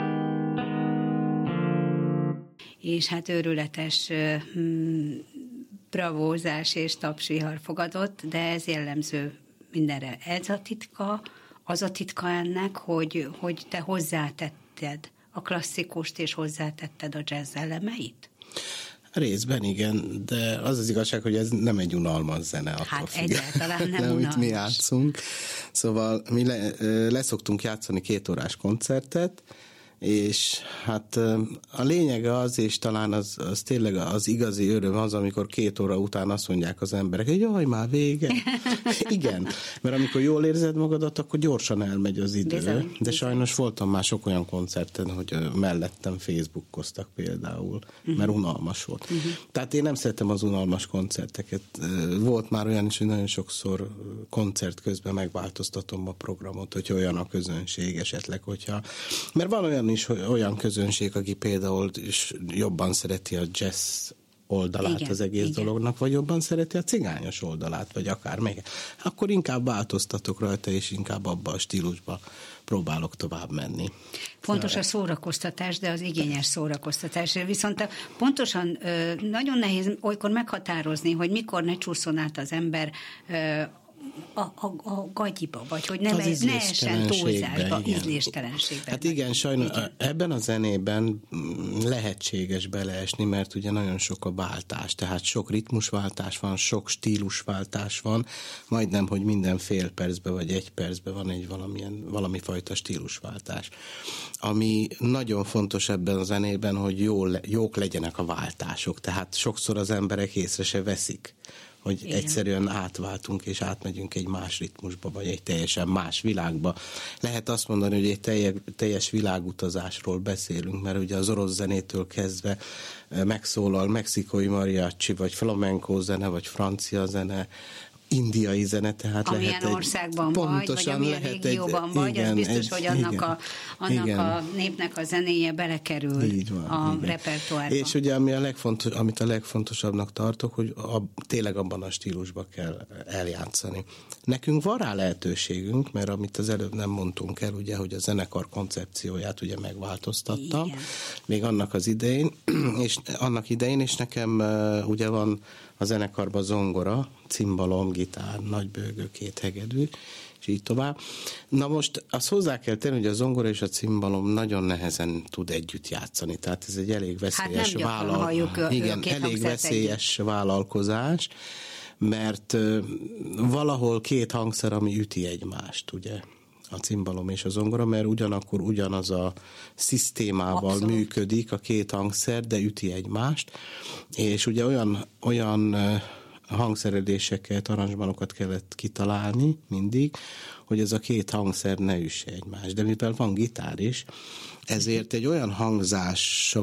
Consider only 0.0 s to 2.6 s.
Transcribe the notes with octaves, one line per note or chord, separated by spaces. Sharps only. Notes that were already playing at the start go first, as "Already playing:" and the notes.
Already playing: D#3 G#3 B3 G4
D#3 G#3 B3
D3 F3 A#3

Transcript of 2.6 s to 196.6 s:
és hát őrületes mm, bravózás és tapsvihar fogadott, de ez jellemző mindenre. Ez a titka, az a titka ennek, hogy, hogy te hozzátetted a klasszikust, és hozzátetted a jazz elemeit? Részben igen, de az az igazság, hogy ez nem egy unalmas zene. Hát egyáltalán nem, nem unalmas. mi játszunk. Szóval mi le, leszoktunk játszani két órás koncertet, és hát a lényege az, és talán az, az tényleg az igazi öröm az, amikor két óra után azt mondják az emberek, hogy jaj, már vége. Igen, mert amikor jól érzed magadat, akkor gyorsan elmegy az idő. Bizony, de bizony. sajnos voltam már sok olyan koncerten, hogy mellettem Facebookoztak például, uh-huh. mert unalmas volt. Uh-huh. Tehát én nem szeretem az unalmas koncerteket. Volt már olyan is, hogy nagyon sokszor koncert közben megváltoztatom a programot, hogy olyan a közönség esetleg, hogyha... Mert van olyan is olyan közönség, aki például is jobban szereti a jazz oldalát igen, az egész igen. dolognak, vagy jobban szereti a cigányos oldalát, vagy akár még. Akkor inkább változtatok rajta, és inkább abba a stílusba próbálok tovább menni. Fontos a szórakoztatás, de az igényes szórakoztatás. Viszont pontosan nagyon nehéz olykor meghatározni, hogy mikor ne csúszson át az ember a, a, a gagyiba, vagy hogy ne, ne essen túlzásba, igen. ízléstelenségbe. Hát igen, sajnos igen. ebben a zenében lehetséges beleesni, mert ugye nagyon sok a váltás, tehát sok ritmusváltás van, sok stílusváltás van, majdnem, hogy minden fél percben vagy egy percben van egy valamilyen, valami fajta stílusváltás. Ami nagyon fontos ebben a zenében, hogy jó, jók legyenek a váltások, tehát sokszor az emberek észre se veszik hogy Igen. egyszerűen átváltunk és átmegyünk egy más ritmusba, vagy egy teljesen más világba. Lehet azt mondani, hogy egy teljes, teljes világutazásról beszélünk, mert ugye az orosz zenétől kezdve eh, megszólal mexikói mariachi, vagy flamenco zene, vagy francia zene, indiai zene, tehát amilyen lehet egy, országban vagy, vagy amilyen lehet régióban egy, vagy, igen, az biztos, egy, hogy annak, igen, a, annak igen. a népnek a zenéje belekerül Így van, a igen. repertoárba. És ugye ami a legfontos, amit a legfontosabbnak tartok, hogy a, tényleg abban a stílusban kell eljátszani. Nekünk van rá lehetőségünk, mert amit az előbb nem mondtunk el, ugye, hogy a zenekar koncepcióját ugye megváltoztattam, igen. még annak az idején, és annak idején, és nekem ugye van a zenekarban zongora, cimbalom, gitár, nagybőgő, két hegedű, és így tovább. Na most azt hozzá kell tenni, hogy a zongora és a cimbalom nagyon nehezen tud együtt játszani, tehát ez egy elég veszélyes hát vállal... Igen, elég veszélyes együtt. vállalkozás, mert valahol két hangszer, ami üti egymást, ugye? a cimbalom és a zongora, mert ugyanakkor ugyanaz a szisztémával Abszolút. működik a két hangszer, de üti egymást, és ugye olyan, olyan hangszereléseket, aranzsmanokat kellett kitalálni mindig, hogy ez a két hangszer ne üsse egymást. De mivel van gitár is, ezért egy olyan hangzása